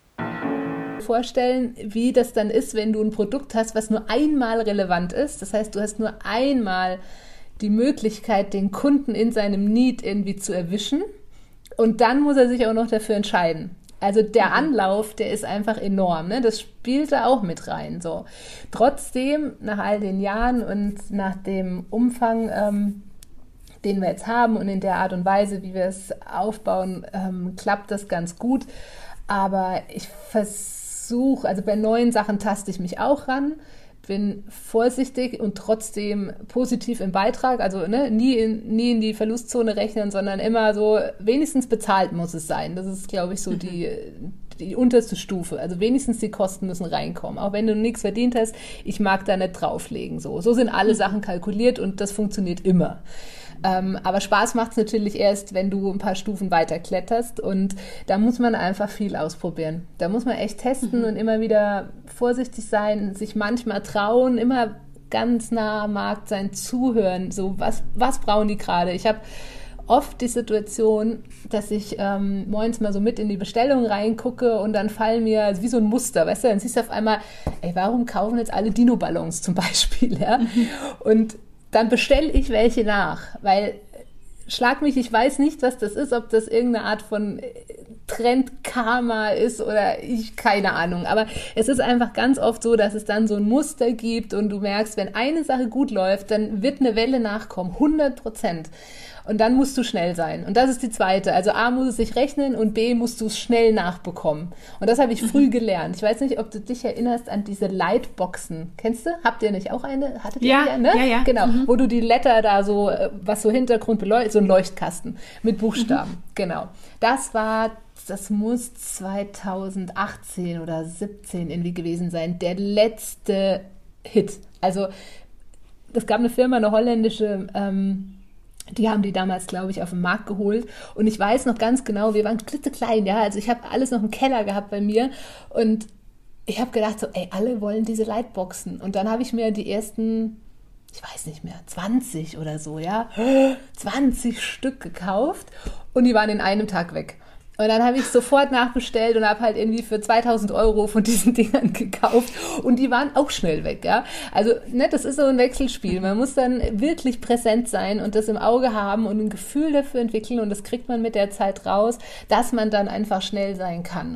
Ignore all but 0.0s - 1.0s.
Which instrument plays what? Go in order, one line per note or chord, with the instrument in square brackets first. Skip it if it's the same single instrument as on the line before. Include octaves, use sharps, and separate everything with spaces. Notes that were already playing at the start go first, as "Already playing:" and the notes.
[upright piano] A#1 A#2 [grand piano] E3
[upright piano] A#1 A#2 [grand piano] A3 C#4 F#4
[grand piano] E3